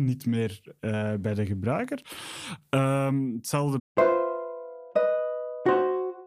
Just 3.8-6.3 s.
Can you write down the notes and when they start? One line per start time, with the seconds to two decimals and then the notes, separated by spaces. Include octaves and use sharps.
3.98 F4 B4 C5 E5
4.95 B4 D#5
5.66 F#4 C5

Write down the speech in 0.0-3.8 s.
niet meer uh, bij de gebruiker. Um, hetzelfde